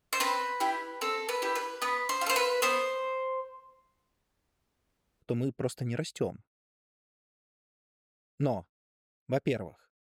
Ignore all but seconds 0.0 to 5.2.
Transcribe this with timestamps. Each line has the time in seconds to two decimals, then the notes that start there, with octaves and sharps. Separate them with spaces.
0.13 C5
0.20 C4 B4
0.60 E4 G4
1.01 C4 A4
1.29 B4
1.42 E4 G4
1.55 B4
1.82 B3 B4
2.09 C5
2.21 F4
2.26 A4
2.29 C5
2.36 B4
2.62 B3 C5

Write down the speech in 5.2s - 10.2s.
то мы просто не растем. Но, во-первых,